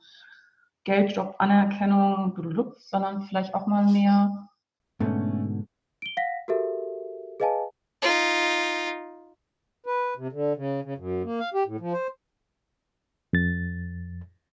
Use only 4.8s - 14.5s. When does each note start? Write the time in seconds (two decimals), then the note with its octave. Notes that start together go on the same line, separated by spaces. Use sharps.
5.00 G#2 B2 D3 A3 C#4
6.02 D7 G7
6.17 F5 F#5 A#6 B6
6.48 F#4 G4 A4 A#4 E5
7.40 G#4 B4 D#5 F5 G#5 A5
8.02 D#4 F4
9.86 B4
10.17 C3
10.32 D3
10.56 C#3
10.84 C#3
10.98 F#2
11.24 A#3
11.40 F5
11.54 G4
11.66 A2
11.80 F3
11.93 C5
13.33 F2 A6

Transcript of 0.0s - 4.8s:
Geld, Job, Anerkennung, sondern vielleicht auch mal mehr,